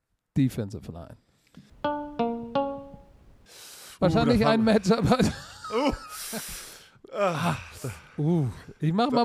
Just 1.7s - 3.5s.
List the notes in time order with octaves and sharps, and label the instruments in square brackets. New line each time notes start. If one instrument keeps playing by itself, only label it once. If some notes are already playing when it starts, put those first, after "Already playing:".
[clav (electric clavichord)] D4
A#3
C#4